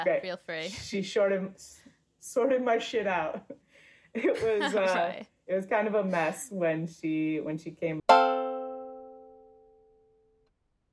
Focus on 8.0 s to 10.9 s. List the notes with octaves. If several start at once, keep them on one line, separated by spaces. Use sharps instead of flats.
C4 A4 F5